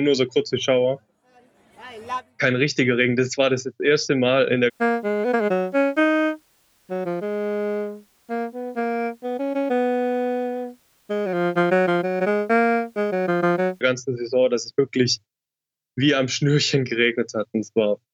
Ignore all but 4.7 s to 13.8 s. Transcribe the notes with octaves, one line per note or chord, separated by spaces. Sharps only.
A#3
G#3
B3
A#3
G#3
F#3
C#4
D#4
F#3
F3
G#3
A#3
B3
A#3
B3
C#4
C#4
B3
G#3
F#3
F3
F3
F#3
F3
F#3
F#3
G#3
A#3
G#3
F#3
F3
F3
F#3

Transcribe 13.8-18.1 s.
ganzen Saison, dass es wirklich wie am Schnürchen geregnet hat. Und es war